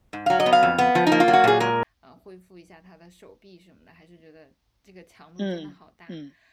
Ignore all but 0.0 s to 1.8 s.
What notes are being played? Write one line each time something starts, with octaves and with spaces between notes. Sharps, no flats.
G#2
F#3 F5
D#5
B3
F5
F2
B3
F3
D#4
A#3
F4
F#3
F#4
A#2 G#4
G#3 A#4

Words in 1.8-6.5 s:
呃恢复一下他的手臂什么的，还是觉得这个强度真的嗯好大，嗯，